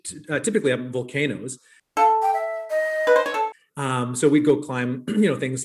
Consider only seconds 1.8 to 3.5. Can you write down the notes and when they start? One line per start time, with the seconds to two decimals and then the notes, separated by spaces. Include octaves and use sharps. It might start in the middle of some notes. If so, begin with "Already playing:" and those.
1.97 A4 F5
2.22 G5
2.34 E5
2.70 D#5
3.07 B4
3.16 C5
3.26 C#5
3.34 A4